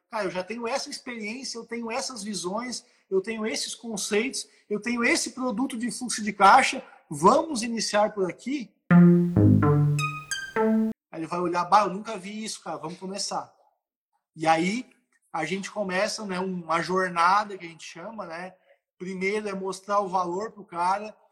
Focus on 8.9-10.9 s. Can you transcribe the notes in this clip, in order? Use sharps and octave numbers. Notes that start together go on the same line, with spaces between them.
F3
G#1
D3
D#6
G6
A3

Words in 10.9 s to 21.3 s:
Aí ele vai olhar, bah, eu nunca vi isso, cara, vamos começar. E aí a gente começa né, uma jornada que a gente chama, né? Primeiro é mostrar o valor para o cara,